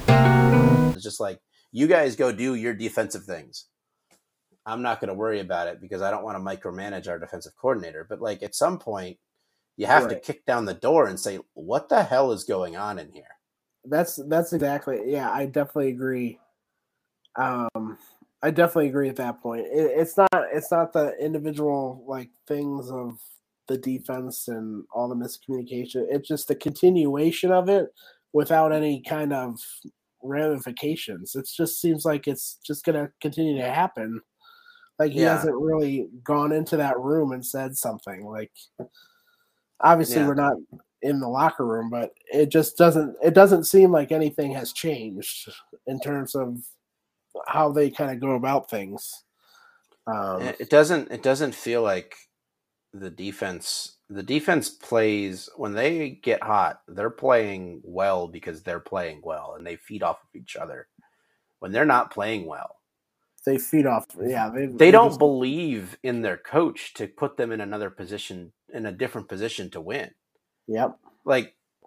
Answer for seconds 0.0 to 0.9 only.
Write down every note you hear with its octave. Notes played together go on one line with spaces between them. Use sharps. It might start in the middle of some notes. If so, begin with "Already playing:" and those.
C3 A#3 C5
F#4
D#3 B3 B4